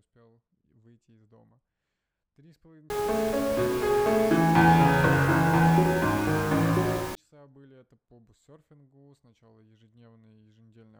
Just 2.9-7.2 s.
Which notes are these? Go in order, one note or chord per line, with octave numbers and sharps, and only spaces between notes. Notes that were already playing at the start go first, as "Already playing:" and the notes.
Already playing: G#4
A3
C#4
B2
G#4
A3
E3
E2
C#3
F#1
E3
E2
F#3
G#2
D#3
A1
F#3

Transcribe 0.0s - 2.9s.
успел выйти из дома. Три с половиной